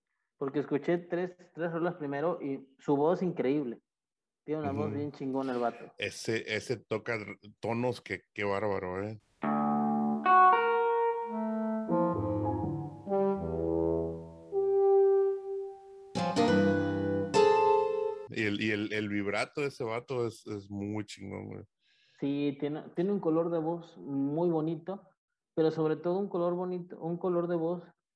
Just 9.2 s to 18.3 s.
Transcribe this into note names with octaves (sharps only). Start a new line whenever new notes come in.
D2
F#4
A#4
A3
E3 F3 A#3
F2 G#2 A4
F2 G#5 A#5
D3 E3
G3
E2
G4
F3 C4 C#4
G2 C3 A#3 D4 D#4 A#4
G2 E3 B4
G#4 A4 C5 A5